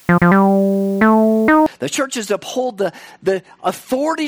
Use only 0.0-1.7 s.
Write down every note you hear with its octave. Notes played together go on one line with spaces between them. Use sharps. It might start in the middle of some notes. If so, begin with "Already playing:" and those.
F3
F3
G3
A3
D#4